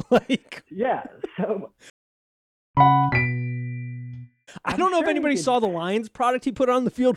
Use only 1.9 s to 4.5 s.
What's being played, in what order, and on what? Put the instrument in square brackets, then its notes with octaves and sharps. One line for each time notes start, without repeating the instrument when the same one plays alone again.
[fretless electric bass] C#3 [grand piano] F#5 B5
[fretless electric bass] B2 [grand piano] B6 D7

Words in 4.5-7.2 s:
I I'm don't know if anybody saw the Lions product he put on the field